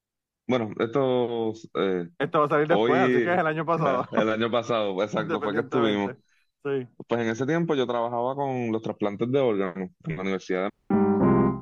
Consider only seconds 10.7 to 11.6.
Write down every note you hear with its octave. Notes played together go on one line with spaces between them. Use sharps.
G#2 G3
C2 C3 F3 G#3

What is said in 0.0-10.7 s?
Bueno, esto eh, Esto va a salir después, así que es hoy, el año pasado. el año pasado, exacto, fue que estuvimos. Independientemente. Sí. Pues en ese tiempo yo trabajaba con los trasplantes de órganos en la Universidad de